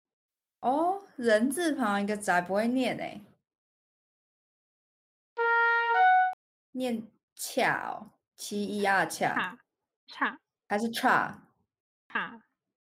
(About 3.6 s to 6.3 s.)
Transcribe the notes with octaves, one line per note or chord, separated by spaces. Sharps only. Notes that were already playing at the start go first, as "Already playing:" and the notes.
A#4
F#5